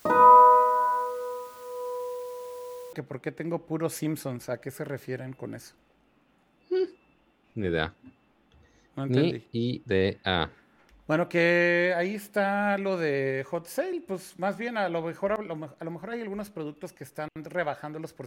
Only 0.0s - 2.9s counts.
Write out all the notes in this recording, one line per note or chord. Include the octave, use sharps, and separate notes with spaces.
B4 D#5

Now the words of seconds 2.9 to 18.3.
que por qué tengo puros Simpsons. ¿A qué se refieren con eso? Ni idea. No entendí. Ni idea. Bueno, que ahí está lo de hot sale, pues más bien a lo mejor a lo, me- a lo mejor hay algunos productos que están rebajándolos por